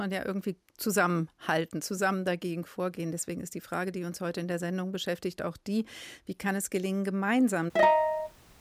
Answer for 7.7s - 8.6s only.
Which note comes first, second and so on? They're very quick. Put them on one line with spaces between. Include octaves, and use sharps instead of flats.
E5 D#5 A#5